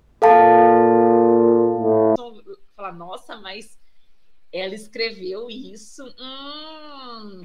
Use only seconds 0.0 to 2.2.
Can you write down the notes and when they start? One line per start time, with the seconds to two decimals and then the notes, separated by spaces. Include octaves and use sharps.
0.22 A#2 A4 F5 A5
1.78 A2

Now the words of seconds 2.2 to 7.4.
vão falar, nossa, mas ela escreveu isso? Hum,